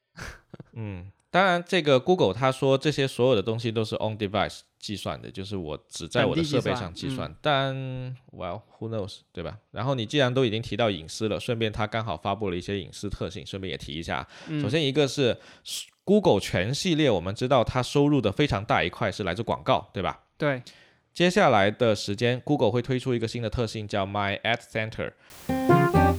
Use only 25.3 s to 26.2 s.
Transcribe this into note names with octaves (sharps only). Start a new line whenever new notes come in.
C4
C#3 E3 F3 F4
F2 C#4 D4 G4